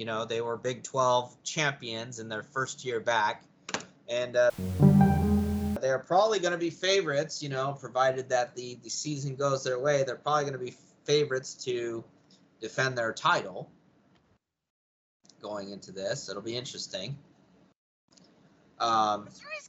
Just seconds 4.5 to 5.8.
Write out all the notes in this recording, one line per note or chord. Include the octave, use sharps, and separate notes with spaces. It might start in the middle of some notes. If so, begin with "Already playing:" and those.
F#2
D3 G3
E2 G5
G#3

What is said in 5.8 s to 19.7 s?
they're probably going to be favorites. You know, provided that the the season goes their way, they're probably going to be favorites to defend their title going into this. It'll be interesting. Um, Missouri's